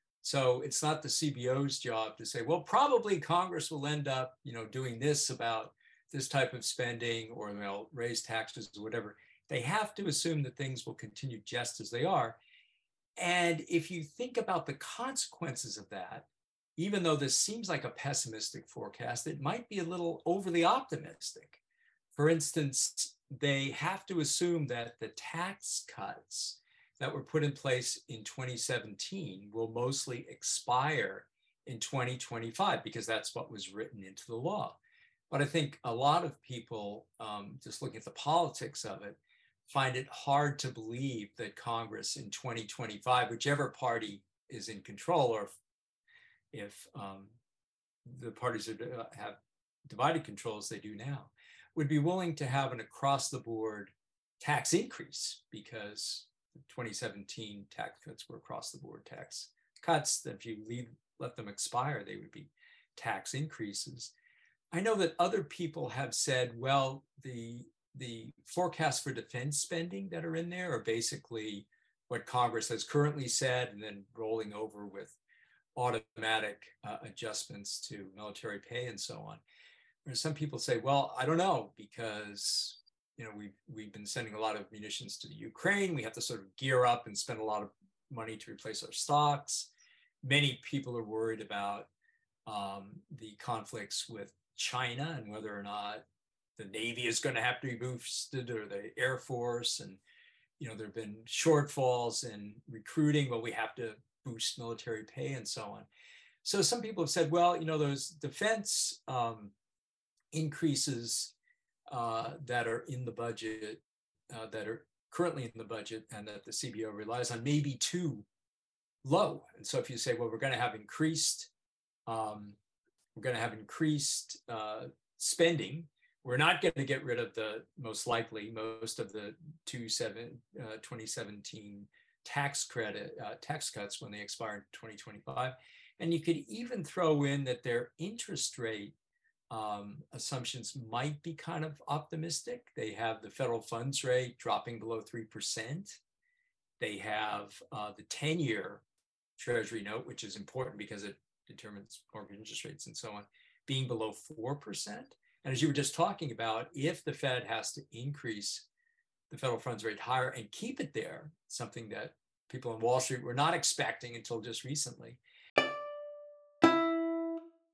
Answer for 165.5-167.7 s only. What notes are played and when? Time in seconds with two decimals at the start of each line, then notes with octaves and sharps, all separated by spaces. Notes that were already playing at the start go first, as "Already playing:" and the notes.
165.58 D5
166.64 E4